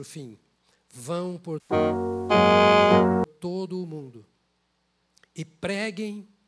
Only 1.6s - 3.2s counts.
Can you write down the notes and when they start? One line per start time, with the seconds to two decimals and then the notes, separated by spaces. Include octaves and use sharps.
1.71 F#2 D#3 F#3 A#3 F#4
2.30 F#2 F#3 G#3 A#3 F#4
2.91 F#2 F#3 A#3 F#4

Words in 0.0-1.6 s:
fim: vão por